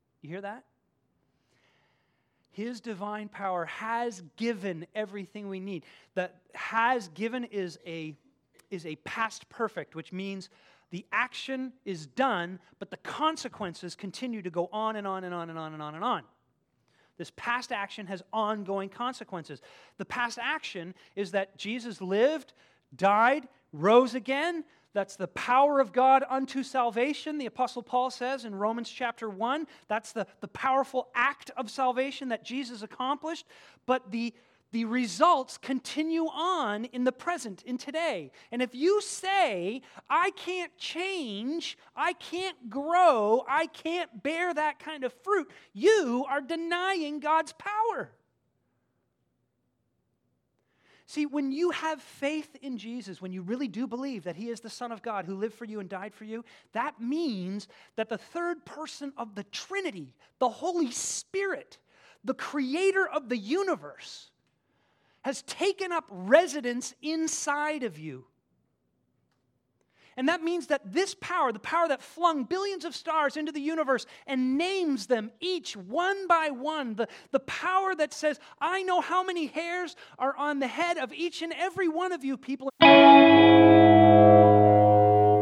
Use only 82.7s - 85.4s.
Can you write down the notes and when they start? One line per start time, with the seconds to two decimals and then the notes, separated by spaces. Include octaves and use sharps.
82.82 C#4 E4 G#5
83.25 G#2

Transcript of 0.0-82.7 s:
You hear that? His divine power has given everything we need. That has given is a, is a past perfect, which means the action is done, but the consequences continue to go on and on and on and on and on and on. This past action has ongoing consequences. The past action is that Jesus lived, died, rose again. That's the power of God unto salvation, the Apostle Paul says in Romans chapter 1. That's the, the powerful act of salvation that Jesus accomplished. But the, the results continue on in the present, in today. And if you say, I can't change, I can't grow, I can't bear that kind of fruit, you are denying God's power. See, when you have faith in Jesus, when you really do believe that He is the Son of God who lived for you and died for you, that means that the third person of the Trinity, the Holy Spirit, the creator of the universe, has taken up residence inside of you. And that means that this power, the power that flung billions of stars into the universe and names them each one by one, the, the power that says, I know how many hairs are on the head of each and every one of you people,